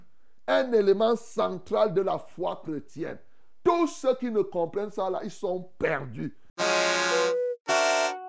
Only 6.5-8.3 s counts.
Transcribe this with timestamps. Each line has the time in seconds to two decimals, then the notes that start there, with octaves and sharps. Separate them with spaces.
6.59 F3 F#3 G#3 C#4 D#5
7.11 B4
7.69 D4 F#4 A#4 C5 E5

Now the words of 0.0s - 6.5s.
Un élément central de la foi chrétienne. Tous ceux qui ne comprennent ça là, ils sont perdus.